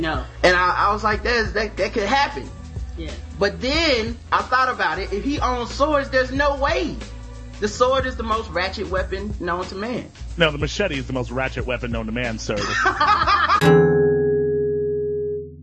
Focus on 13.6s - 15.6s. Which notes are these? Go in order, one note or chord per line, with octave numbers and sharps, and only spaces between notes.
E2 D3 C4 G#4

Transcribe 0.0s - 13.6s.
No. And I, I was like, that, is, that, that could happen. Yeah. But then I thought about it. If he owns swords, there's no way. The sword is the most ratchet weapon known to man. No, the machete is the most ratchet weapon known to man, sir.